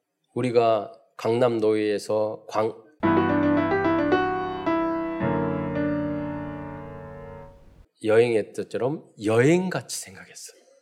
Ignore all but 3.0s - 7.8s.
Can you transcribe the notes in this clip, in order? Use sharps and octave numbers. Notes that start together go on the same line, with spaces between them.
G2 E3 B3 E4
F#4
D4
D4
E4
G4
E4
D4
F#4
E4
F#2 D3 A#3
D4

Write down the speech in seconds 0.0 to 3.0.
우리가 강남 노예에서 광,